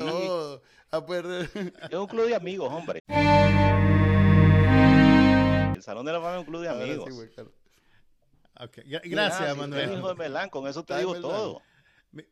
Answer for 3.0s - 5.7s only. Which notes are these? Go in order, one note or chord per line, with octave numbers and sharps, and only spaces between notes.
G1 G2 D#3 D4
C4 D#4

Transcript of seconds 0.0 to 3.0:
Todo. Es un club de amigos, hombre.